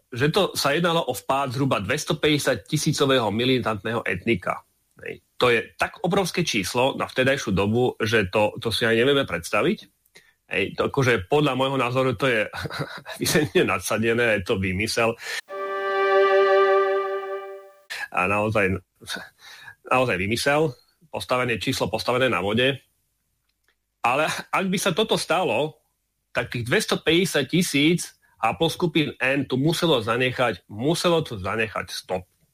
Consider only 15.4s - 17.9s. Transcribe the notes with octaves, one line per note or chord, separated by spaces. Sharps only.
G4 D5